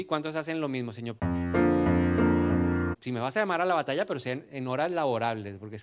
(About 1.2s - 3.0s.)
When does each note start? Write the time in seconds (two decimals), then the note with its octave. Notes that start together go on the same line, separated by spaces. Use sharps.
1.22 F2
1.54 D3 F3 A#3
1.86 F2
2.18 D3 F3 A#3
2.50 F2